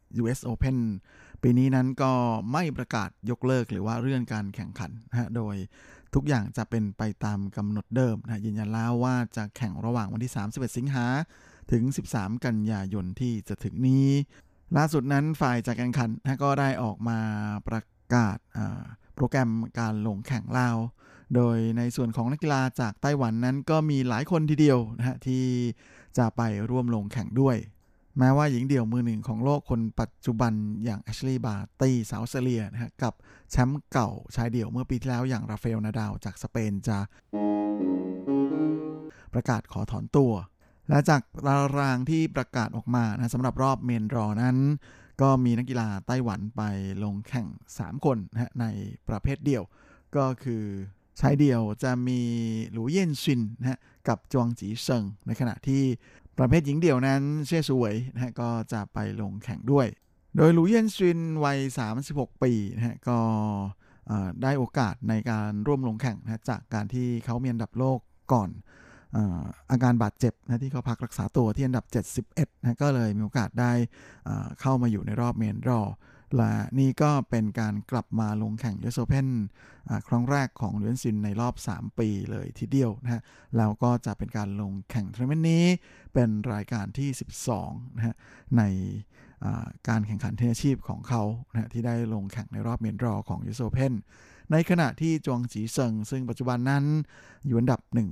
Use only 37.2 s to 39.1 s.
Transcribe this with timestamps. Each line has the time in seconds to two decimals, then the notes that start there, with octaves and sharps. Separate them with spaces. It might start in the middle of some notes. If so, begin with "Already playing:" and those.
37.33 G#2
37.79 F#2
38.26 C#3
38.50 D#3